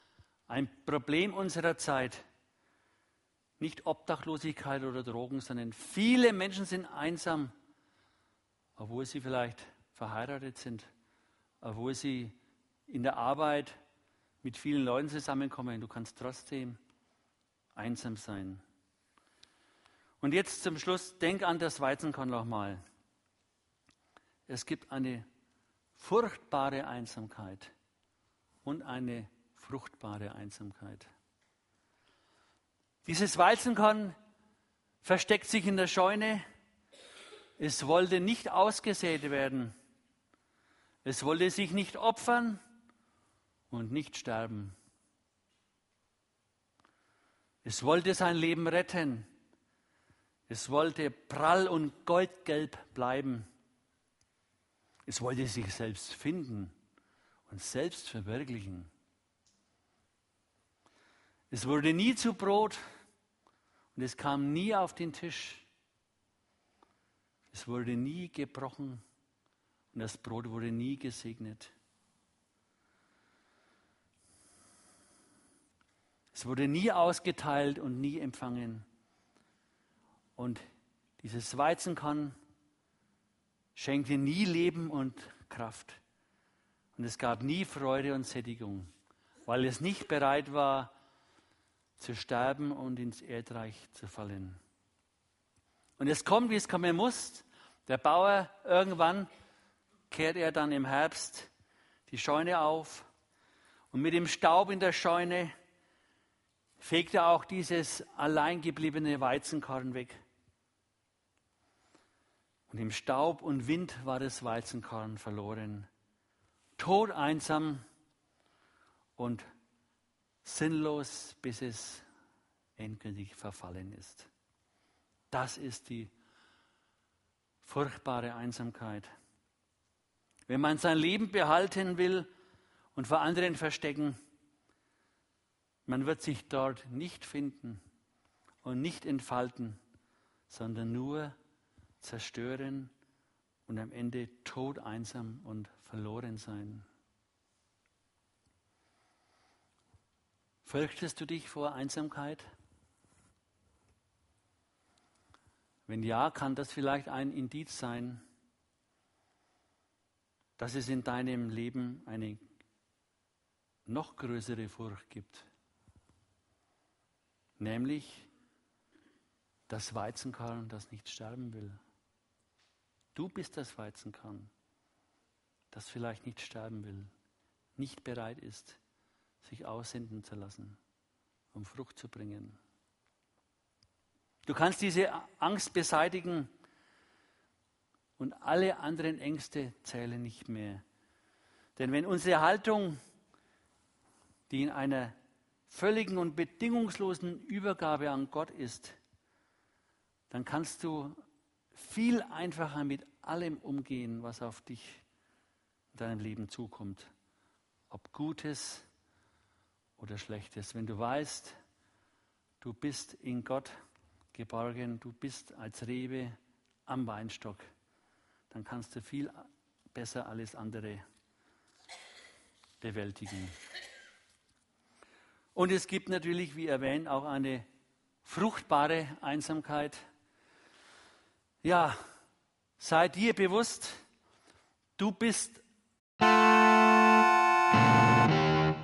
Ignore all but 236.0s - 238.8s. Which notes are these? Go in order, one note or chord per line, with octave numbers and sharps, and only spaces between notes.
A3 F4 F#5 A5
A#2 C#3 A3
D#3 G4